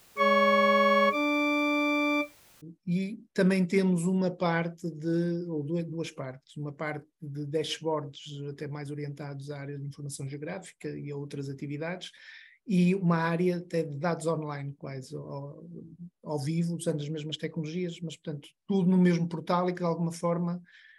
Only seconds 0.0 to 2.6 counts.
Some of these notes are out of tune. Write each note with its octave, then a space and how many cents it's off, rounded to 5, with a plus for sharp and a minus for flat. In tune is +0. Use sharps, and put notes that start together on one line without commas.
G#3 -5 C#5 +25 C#6 -5
D4 +0 D6 +0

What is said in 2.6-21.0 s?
e também temos uma parte de, ou duas partes, uma parte de dashboards até mais orientados à área de informação geográfica e a outras atividades, e uma área até de dados online, quase ao, ao, vivo, usando as mesmas tecnologias, mas, portanto, tudo no mesmo portal e que, de alguma forma,